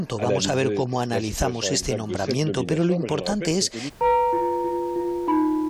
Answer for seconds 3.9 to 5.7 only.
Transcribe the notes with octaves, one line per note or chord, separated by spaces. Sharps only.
B4 A#5
F4
F4
F4
D#4 B5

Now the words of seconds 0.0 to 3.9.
Vamos a ver cómo analizamos este nombramiento. Pero lo importante es,